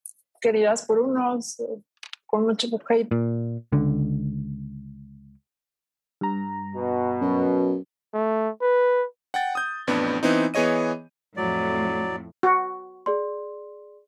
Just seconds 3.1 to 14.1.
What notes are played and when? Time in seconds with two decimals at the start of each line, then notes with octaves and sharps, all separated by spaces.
3.11 A#2
3.72 C#2 D3
6.21 G2 A#5
6.75 B2
7.21 F#2
8.13 A3
8.61 B4
9.34 F#5 G5 A6
9.55 D#6 G6
9.87 A1 F2 B3 D4
10.23 E3 B3 C4 D#4
10.54 E3 B3 G#4 C#5 D#5 D#7
11.37 F2 A2 F#3 D5
12.43 F#4
13.06 G#4 D5 C6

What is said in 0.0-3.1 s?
queridas por unos, con mucho hate